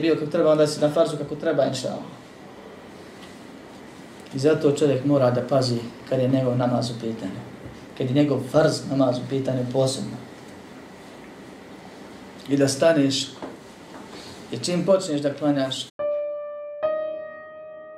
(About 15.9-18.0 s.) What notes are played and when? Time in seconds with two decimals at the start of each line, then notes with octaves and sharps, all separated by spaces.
15.99 D5
16.83 D#5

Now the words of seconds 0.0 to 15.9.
bio kako treba, onda si na farzu kako treba, inša I zato čovjek mora da pazi kad je njegov namaz u pitanju. Kad je njegov farz namaz u pitanju posebno. I da staneš I čim počneš da klanjaš,